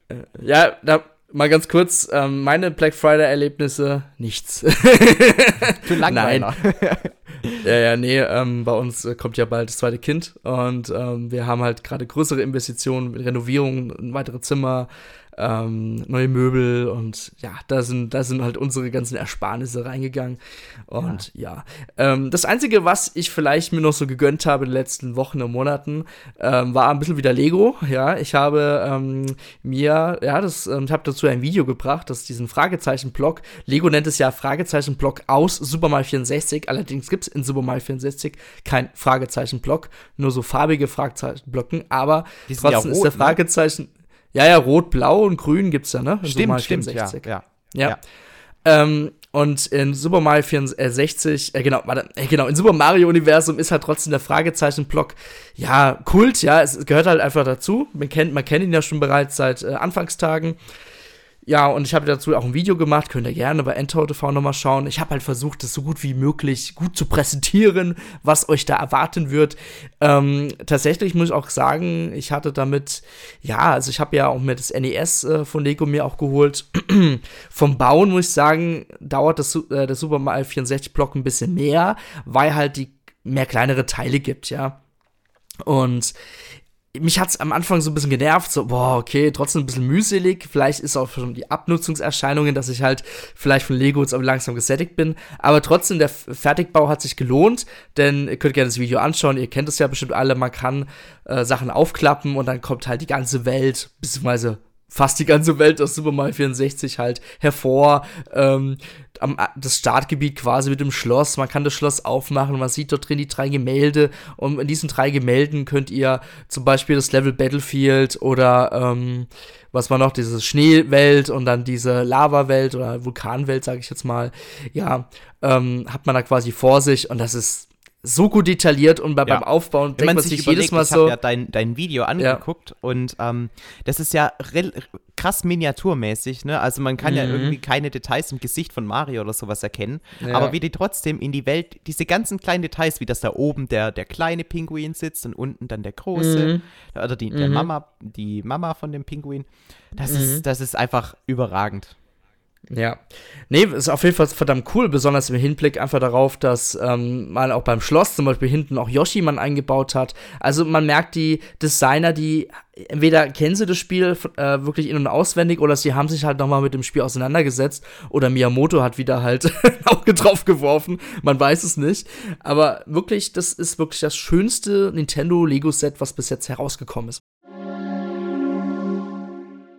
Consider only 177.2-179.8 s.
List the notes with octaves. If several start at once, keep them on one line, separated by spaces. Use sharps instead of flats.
G3 C#4 F4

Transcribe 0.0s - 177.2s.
Äh, ja, da, mal ganz kurz, ähm, meine Black Friday-Erlebnisse, nichts. Für Langweiler. ja, ja, nee, ähm, bei uns äh, kommt ja bald das zweite Kind und ähm, wir haben halt gerade größere Investitionen, Renovierungen, weitere Zimmer, ähm, neue Möbel und ja, da sind, da sind halt unsere ganzen Ersparnisse reingegangen. Und ja, ja. Ähm, das Einzige, was ich vielleicht mir noch so gegönnt habe in den letzten Wochen und Monaten, ähm, war ein bisschen wieder Lego. Ja, ich habe ähm, mir, ja, das, ähm, habe dazu ein Video gebracht, das diesen Fragezeichen-Blog, Lego nennt es ja Fragezeichen-Blog aus Super Mario 64, allerdings gibt gibt es in Super Mario 64 kein Fragezeichen-Block, nur so farbige Fragezeichen-Blocken, aber trotzdem ja rot, ist der ne? Fragezeichen. Ne? Ja, ja, rot, blau und grün gibt es ja, ne? In stimmt, stimmt, 64. ja. ja. ja. Ähm, und in Super Mario 64, äh, genau, warte, äh, genau, in Super Mario Universum ist halt trotzdem der Fragezeichen-Block, ja, Kult, ja, es, es, gehört halt einfach dazu. Man kennt, man kennt ihn ja schon bereits seit äh, Anfangstagen. Ja, und ich habe dazu auch ein Video gemacht, könnt ihr gerne bei Endtower TV nochmal schauen. Ich habe halt versucht, das so gut wie möglich gut zu präsentieren, was euch da erwarten wird. Ähm, tatsächlich muss ich auch sagen, ich hatte damit, ja, also ich habe ja auch mir das NES äh, von Lego mir auch geholt. Vom Bauen muss ich sagen, dauert das, äh, der Super Mario 64 Block ein bisschen mehr, weil halt die mehr kleinere Teile gibt, ja. Und mich hat es am Anfang so ein bisschen genervt, so, boah, okay, trotzdem ein bisschen mühselig. Vielleicht ist auch schon die Abnutzungserscheinungen, dass ich halt vielleicht von Lego jetzt aber langsam gesättigt bin. Aber trotzdem, der Fertigbau hat sich gelohnt, denn ihr könnt gerne das Video anschauen. Ihr kennt es ja bestimmt alle. Man kann äh, Sachen aufklappen und dann kommt halt die ganze Welt, beziehungsweise fast die ganze Welt aus Super Mario 64 halt hervor. Ähm, am, das Startgebiet quasi mit dem Schloss. Man kann das Schloss aufmachen. Man sieht dort drin die drei Gemälde. Und in diesen drei Gemälden könnt ihr zum Beispiel das Level Battlefield oder ähm, was war noch, diese Schneewelt und dann diese Lava-Welt oder Vulkanwelt, sage ich jetzt mal. Ja, ähm, hat man da quasi vor sich und das ist so gut detailliert und beim ja. Aufbauen Wenn denkt man sich, sich jedes Mal ich so. Ich habe ja dein, dein Video angeguckt ja. und ähm, das ist ja krass miniaturmäßig, ne? Also man kann mhm. ja irgendwie keine Details im Gesicht von Mario oder sowas erkennen, ja. aber wie die trotzdem in die Welt, diese ganzen kleinen Details, wie das da oben der, der kleine Pinguin sitzt und unten dann der große, mhm. oder die, der mhm. Mama, die Mama von dem Pinguin, das, ist, mhm. das ist einfach überragend. Ja. Nee, ist auf jeden Fall verdammt cool, besonders im Hinblick einfach darauf, dass ähm, man auch beim Schloss zum Beispiel hinten auch Yoshi man eingebaut hat. Also man merkt die Designer, die entweder kennen sie das Spiel äh, wirklich in- und auswendig oder sie haben sich halt nochmal mit dem Spiel auseinandergesetzt oder Miyamoto hat wieder halt ein Auge drauf geworfen. Man weiß es nicht. Aber wirklich, das ist wirklich das schönste Nintendo Lego Set, was bis jetzt herausgekommen ist,